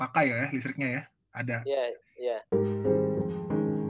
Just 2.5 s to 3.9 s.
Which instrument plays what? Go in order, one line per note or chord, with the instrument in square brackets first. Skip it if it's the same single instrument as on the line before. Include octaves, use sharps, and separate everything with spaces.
[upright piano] G#2 [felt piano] G4 A#4
[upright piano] D#3 G3 C4 [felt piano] G#4 C5
[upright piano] F2
D#3 G#3 C#4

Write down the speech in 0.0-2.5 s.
pakai ya listriknya ya. Ada. Ya ya